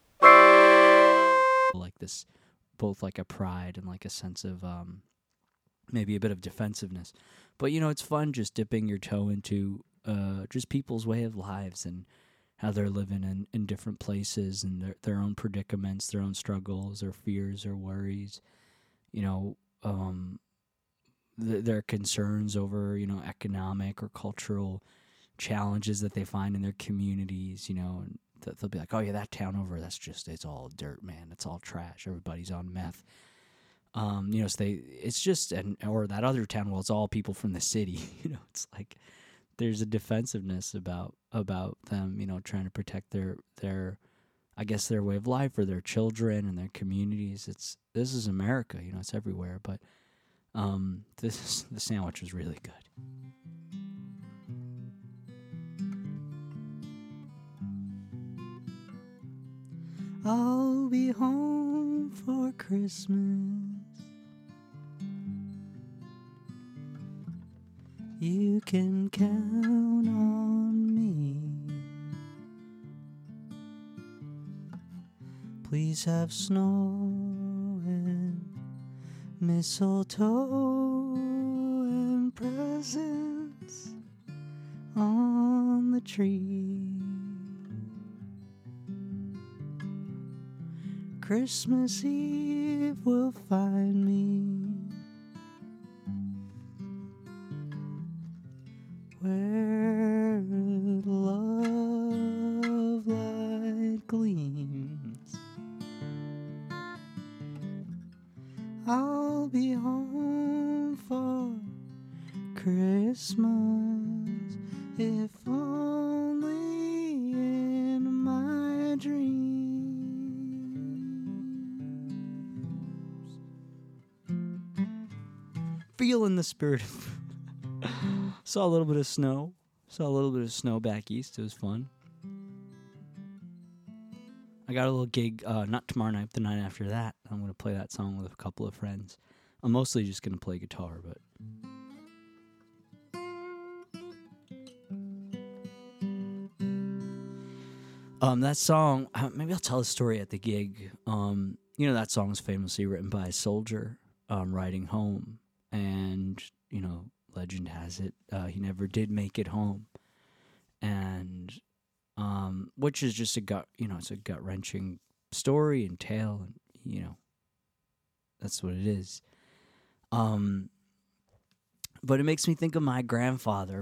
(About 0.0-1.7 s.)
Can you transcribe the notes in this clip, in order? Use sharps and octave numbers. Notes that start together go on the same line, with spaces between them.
G3 E4 C5 D5 C#6 E6 C7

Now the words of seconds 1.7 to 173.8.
like this both like a pride and like a sense of um, maybe a bit of defensiveness. But you know, it's fun just dipping your toe into uh, just people's way of lives and how they're living in, in different places and their their own predicaments, their own struggles, or fears, or worries. You know, um, th- their concerns over you know economic or cultural challenges that they find in their communities. You know, and th- they'll be like, "Oh yeah, that town over, that's just it's all dirt, man. It's all trash. Everybody's on meth." Um, you know, so they it's just and or that other town. Well, it's all people from the city. you know, it's like there's a defensiveness about about them. You know, trying to protect their their I guess their way of life or their children and their communities. It's this is America, you know, it's everywhere. But um, this the sandwich was really good. I'll be home for Christmas. You can count on me. Please have snow mistletoe and presents on the tree. Christmas Eve will find me where love light gleams. I'll be home for Christmas if only in my dreams. Feeling the spirit. Saw a little bit of snow. Saw a little bit of snow back east. It was fun. I got a little gig, uh, not tomorrow night, but the night after that. I'm going to play that song with a couple of friends. I'm mostly just going to play guitar, but. Um, that song, maybe I'll tell a story at the gig. Um, you know, that song is famously written by a soldier um, riding home. And, you know, legend has it, uh, he never did make it home. And um, which is just a gut, you know, it's a gut wrenching story and tale, and you know, that's what it is. Um, but it makes me think of my grandfather.